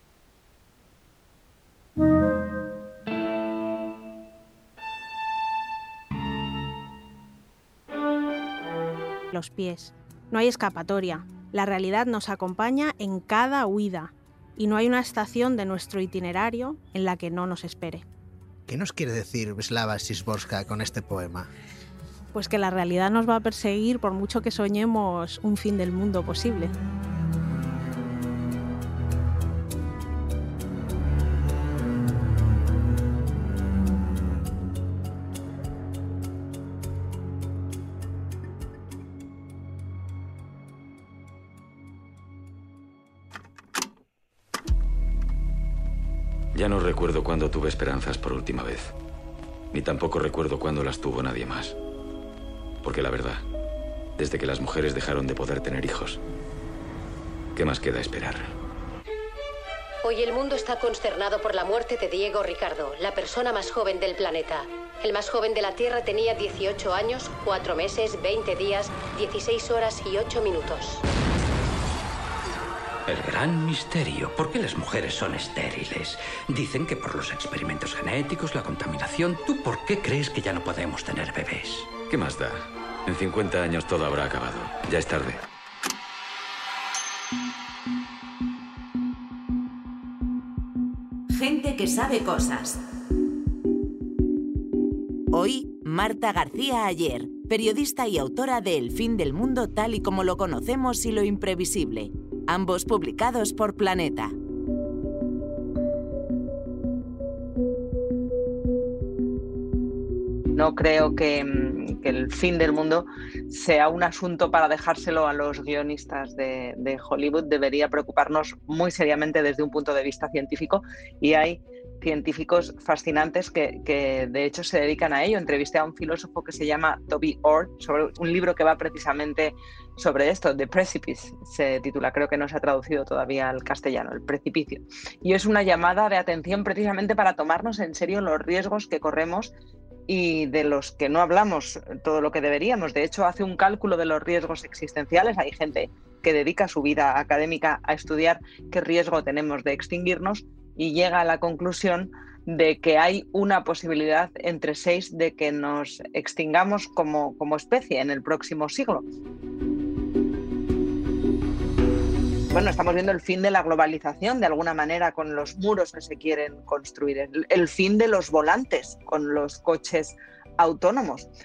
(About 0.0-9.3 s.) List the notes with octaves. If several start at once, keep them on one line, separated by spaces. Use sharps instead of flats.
E2 C3 F3 D#4
G#3 C5
A3 E4
A5
C#2 A4 A#5
D4
G5
E3
G4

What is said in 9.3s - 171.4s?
los pies. No hay escapatoria. La realidad nos acompaña en cada huida y no hay una estación de nuestro itinerario en la que no nos espere. ¿Qué nos quiere decir Slava Sisborska con este poema? Pues que la realidad nos va a perseguir por mucho que soñemos un fin del mundo posible. Ya no recuerdo cuándo tuve esperanzas por última vez. Ni tampoco recuerdo cuándo las tuvo nadie más. Porque la verdad, desde que las mujeres dejaron de poder tener hijos, ¿qué más queda esperar? Hoy el mundo está consternado por la muerte de Diego Ricardo, la persona más joven del planeta. El más joven de la Tierra tenía 18 años, 4 meses, 20 días, 16 horas y 8 minutos. El gran misterio. ¿Por qué las mujeres son estériles? Dicen que por los experimentos genéticos, la contaminación. ¿Tú por qué crees que ya no podemos tener bebés? ¿Qué más da? En 50 años todo habrá acabado. Ya es tarde. Gente que sabe cosas. Hoy, Marta García Ayer, periodista y autora de El fin del mundo tal y como lo conocemos y lo imprevisible, ambos publicados por Planeta. No creo que, mm, que el fin del mundo sea un asunto para dejárselo a los guionistas de, de Hollywood. Debería preocuparnos muy seriamente desde un punto de vista científico y hay científicos fascinantes que, de hecho se dedican a ello. Entrevisté a un filósofo que se llama Toby Orr sobre un libro que va precisamente sobre esto, The Precipice, se titula, creo que no se ha traducido todavía al castellano, El precipicio. Y es una llamada de atención precisamente para tomarnos en serio los riesgos que corremos y de los que no hablamos todo lo que deberíamos. De hecho, hace un cálculo de los riesgos existenciales. Hay gente que dedica su vida académica a estudiar qué riesgo tenemos de extinguirnos y llega a la conclusión de que hay una posibilidad entre seis de que nos extingamos como, como especie en el próximo siglo. Bueno, estamos viendo el fin de la globalización de alguna manera con los muros que se quieren construir, el, el fin de los volantes con los coches autónomos.